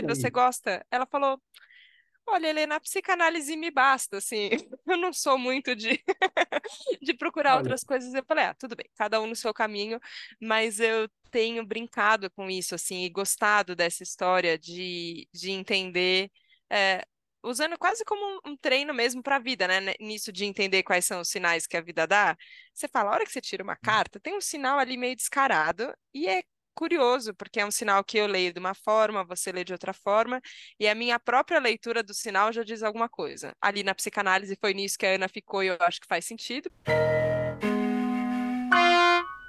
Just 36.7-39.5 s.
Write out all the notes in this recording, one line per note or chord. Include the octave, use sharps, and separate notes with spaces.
E1 A#4 D#5 B6
G#3 B3
F4 C#6 D#6 F#6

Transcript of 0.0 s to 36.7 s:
Você gosta? Ela falou. Olha, Helena, a psicanálise me basta, assim, eu não sou muito de, de procurar olha, outras coisas. Eu falei, ah, tudo bem, cada um no seu caminho, mas eu tenho brincado com isso, assim, e gostado dessa história de, de entender, é, usando quase como um, um treino mesmo para a vida, né? né, Nisso de entender quais são os sinais que a vida dá. Você fala, a hora que você tira uma carta, tem um sinal ali meio descarado, e é curioso, porque é um sinal que eu leio de uma forma, você lê de outra forma, e a minha própria leitura do sinal já diz alguma coisa. Ali na psicanálise foi nisso que a Ana ficou e eu acho que faz sentido,